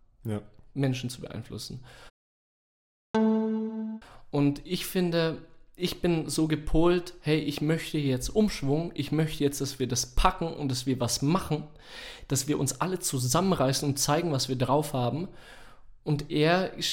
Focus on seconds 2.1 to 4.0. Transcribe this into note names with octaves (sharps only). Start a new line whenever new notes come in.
A3